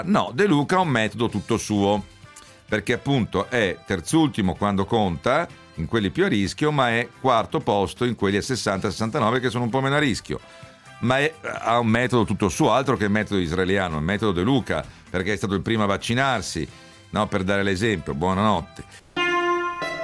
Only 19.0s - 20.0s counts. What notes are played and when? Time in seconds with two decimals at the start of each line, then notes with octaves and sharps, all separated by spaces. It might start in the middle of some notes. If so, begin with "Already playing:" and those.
19.16 F4
19.82 E5